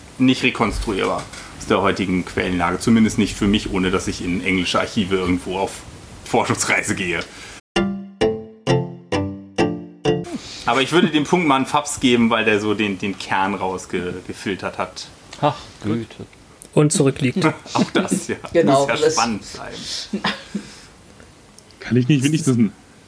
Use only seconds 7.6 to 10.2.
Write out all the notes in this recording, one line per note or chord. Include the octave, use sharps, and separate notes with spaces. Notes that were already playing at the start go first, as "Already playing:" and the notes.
G3 F4 D5 F5
A2 A3 C4
C3 F3 C4 A4
G2 G3 D4
A2 F3 D4 G4
D3 F3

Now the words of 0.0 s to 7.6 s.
nicht rekonstruierbar aus der heutigen Quellenlage. Zumindest nicht für mich, ohne dass ich in englische Archive irgendwo auf Forschungsreise gehe.